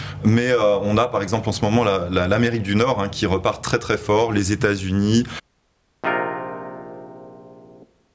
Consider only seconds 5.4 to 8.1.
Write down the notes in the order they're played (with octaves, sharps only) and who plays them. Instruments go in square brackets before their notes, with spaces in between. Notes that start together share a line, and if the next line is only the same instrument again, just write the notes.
[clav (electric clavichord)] A#1 C3 D#4 F4 A#4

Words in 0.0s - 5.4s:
Mais on a par exemple en ce moment l'Amérique du Nord hein, qui repart très très fort, les États-Unis,